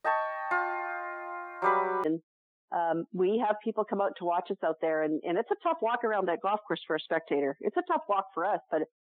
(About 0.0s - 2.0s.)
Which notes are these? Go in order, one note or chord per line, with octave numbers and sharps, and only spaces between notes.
D#5 G5 A5 C#6
F4
F#3 G3 B4